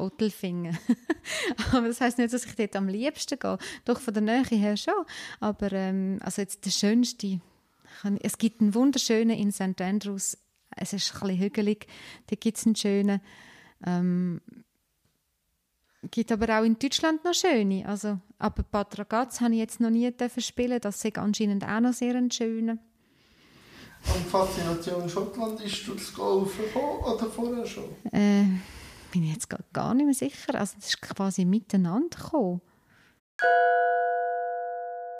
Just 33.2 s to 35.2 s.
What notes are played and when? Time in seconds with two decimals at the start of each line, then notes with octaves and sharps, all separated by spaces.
33.39 B4 F5 F#6 G#6